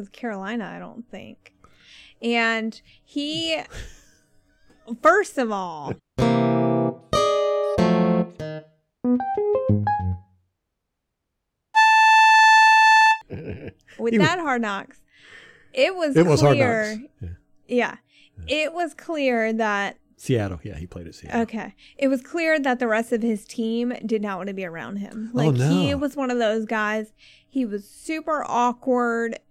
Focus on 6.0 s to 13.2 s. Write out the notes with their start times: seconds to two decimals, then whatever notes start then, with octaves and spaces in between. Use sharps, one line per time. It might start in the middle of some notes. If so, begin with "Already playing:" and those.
6.19 C3 E3 A#3
7.13 G#4 D5 D#5
7.78 F2 F3 F#3 A3
8.40 D#3
9.05 B3
9.20 G5
9.37 G#4
9.55 C5
9.69 G#2
9.87 G#5
9.99 F#2
11.76 A5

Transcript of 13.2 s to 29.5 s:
with He was- that Hard Knocks, it was It was Hard clear. Knocks. Yeah. Yeah, it was clear that Seattle. Yeah, he played at Seattle. Okay. It was clear that the rest of his team did not want to be around him. Like Oh, no. he was one of those guys. He was super awkward,